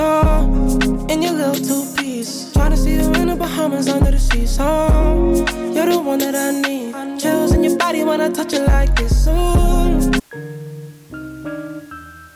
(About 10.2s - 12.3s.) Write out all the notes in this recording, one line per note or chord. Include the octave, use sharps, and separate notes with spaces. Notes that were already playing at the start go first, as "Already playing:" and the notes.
D3 E3 A#4 G#6
C2 C3 D#4 F6
D#3 D4 D#4 D5 F6 G#6
E2 E6 G6